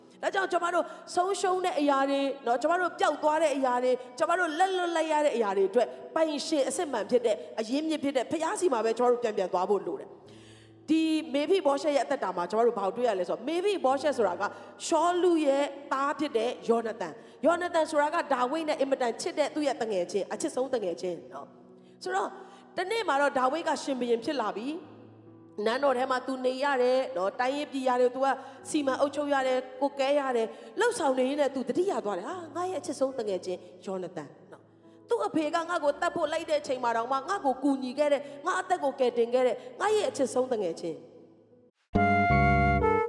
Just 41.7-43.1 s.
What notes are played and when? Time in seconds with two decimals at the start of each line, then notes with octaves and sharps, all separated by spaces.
41.95 G2 G#3 F5
42.30 C#2 G2 C#6 C#7
42.81 A4 A#4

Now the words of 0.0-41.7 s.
ဒါကြောင့်ကျမတို့ဆုံးရှုံးတဲ့အရာတွေเนาะကျမတို့ပျောက်သွားတဲ့အရာတွေကျမတို့လက်လွတ်လိုက်ရတဲ့အရာတွေအတွက်ပိုင်ရှင်အစစ်မှန်ဖြစ်တဲ့အရင်းမြစ်ဖြစ်တဲ့ဖခင်စီမှာပဲကျမတို့ပြန်ပြန်သွားဖို့လိုတယ်။ဒီမေဖိဘောရှက်ရဲ့အသက်တာမှာကျမတို့ဘာတွေ့ရလဲဆိုတော့မေဖိဘောရှက်ဆိုတာကရှောလူရဲ့သားဖြစ်တဲ့ယောနသန်ယောနသန်ဆိုတာကဒါဝိဒ်နဲ့အင်မတန်ချစ်တဲ့သူ့ရဲ့တငယ်ချင်းအချစ်ဆုံးတငယ်ချင်းเนาะဆိုတော့တနေ့မှာတော့ဒါဝိဒ်ကရှင်ဘုရင်ဖြစ်လာပြီ နန်းတော်ထဲမှာ तू နေရတယ်เนาะတိုင်းရေးပြည်ရတယ် तू က စီမံအုပ်ချုပ်ရတယ်ကိုကဲရတယ် လှုပ်ဆောင်နေရင်လည်း तू တတိယသွားတယ်ဟာငါရဲ့အချစ်ဆုံးတငယ်ချင်းယောနသန်เนาะ သူ့အဖေကငါ့ကိုတတ်ဖို့လိုက်တဲ့အချိန်မှာတော့မှငါ့ကိုကူညီခဲ့တဲ့ငါအသက်ကိုကယ်တင်ခဲ့တဲ့ငါရဲ့အချစ်ဆုံးတငယ်ချင်း